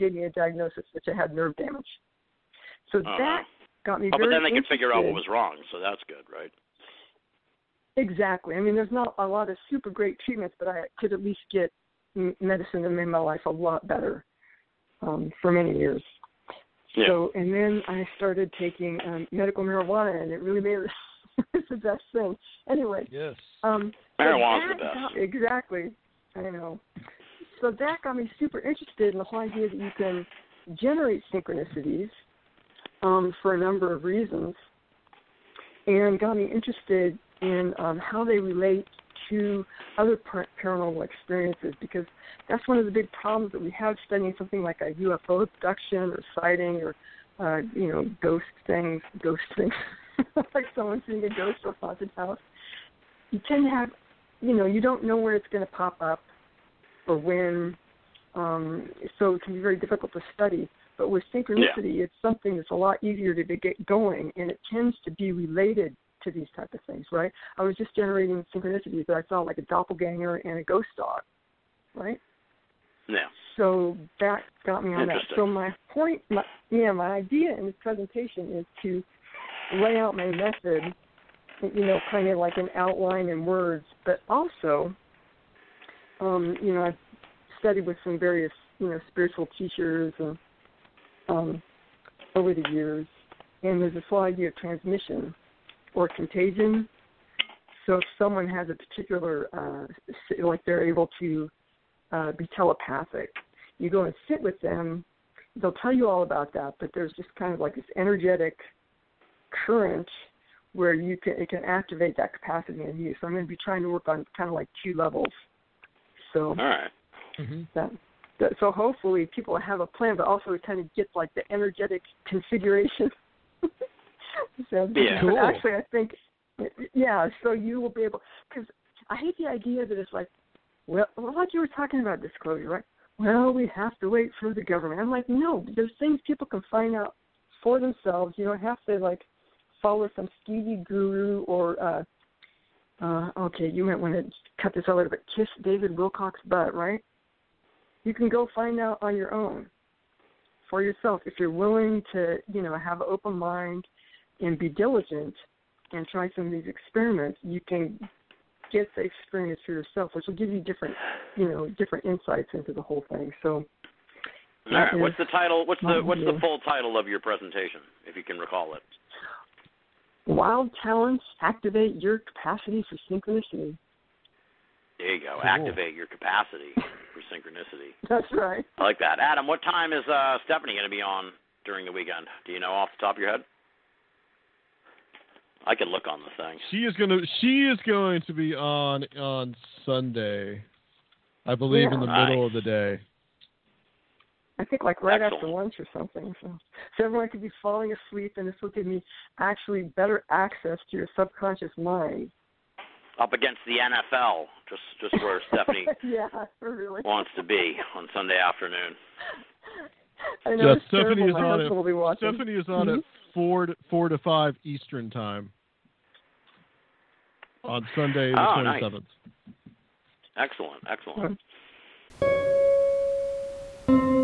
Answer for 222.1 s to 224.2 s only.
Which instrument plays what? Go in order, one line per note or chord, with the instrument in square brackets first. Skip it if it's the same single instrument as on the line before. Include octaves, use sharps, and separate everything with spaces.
[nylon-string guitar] C#5
C4